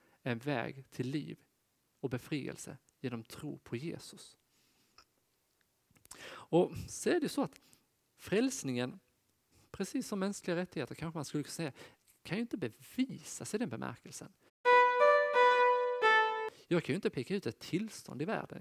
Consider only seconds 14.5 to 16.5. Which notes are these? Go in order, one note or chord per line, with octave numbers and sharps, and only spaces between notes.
B4
D5
B4
A4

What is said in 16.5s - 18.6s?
Jag kan ju inte peka ut ett tillstånd i världen.